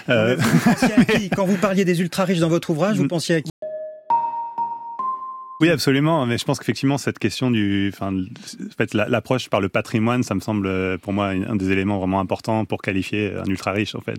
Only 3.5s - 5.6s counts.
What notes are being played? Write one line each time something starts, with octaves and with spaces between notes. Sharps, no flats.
D#5
A#5
A#5
C6